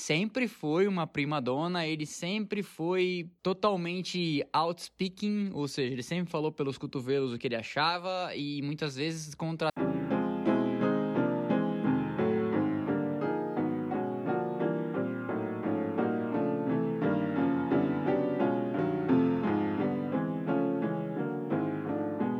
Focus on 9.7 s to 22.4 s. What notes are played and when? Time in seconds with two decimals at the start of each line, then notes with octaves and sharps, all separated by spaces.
9.76 F2 C#3 E3 G3
10.11 F3 G#3 C4
10.46 B2 G#3 C4 E4
10.80 D#3 G#3 C4 D#4 G#4
11.14 C3 F3 A#3 D4
11.49 E3 G#3 C4
11.84 F2 C3 D#3 G#3
12.18 A2 F#3 A3
12.52 G#2 D#3 G#3 C4
12.87 D3 G3 A#3 D4
13.21 F3 A#3 D#4 G#4
13.56 G#2 D#3 F#3 B3
13.91 B2 G#3 C#4 F#4
14.25 D3 F3 A#3 D4 F#4
14.60 E3 G3 A#3 D4 F4
14.94 A#2 G3 C4
15.29 A2 F#3 A#3 D#4
15.63 G#2 F3 A3 C#4
15.98 A#2 G3 A#3 D#4 F#4
16.32 C#3 F3 A3 D4
16.67 C3 E3 A3
17.01 G2 D#3 G3 A#3
17.36 F#2 C#3 F3 A#3
17.70 F#2 D3 G3 B3 E4
18.05 C#3 F#3 B3 D4 G4
18.39 B2 G#3 C#4 F4
18.74 G2 D#3 F#3
19.08 F2 C3 F3 A3
19.43 G#2 F3 G#3
19.78 D3 G3 B3
20.12 E3 G#3 C4
20.46 C#3 F3 A3 C#4 F4
20.81 C#3 E3 G#3 C#4
21.16 D3 F#3 A#3
21.50 G#2 D#3 G#3 C4 E4
21.85 G#2 F3 A3 D4
22.19 B2 G#3 B3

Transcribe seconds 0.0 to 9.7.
sempre foi uma prima dona, ele sempre foi totalmente outspeaking, ou seja, ele sempre falou pelos cotovelos o que ele achava e muitas vezes contra